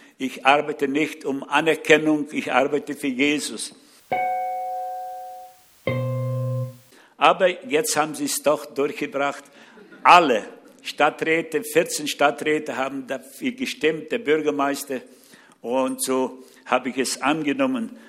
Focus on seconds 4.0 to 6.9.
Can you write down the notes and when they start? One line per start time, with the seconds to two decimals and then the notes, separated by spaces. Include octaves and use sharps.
4.12 C5 F#5
5.87 B2 C5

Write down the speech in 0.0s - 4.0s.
Ich arbeite nicht um Anerkennung, ich arbeite für Jesus.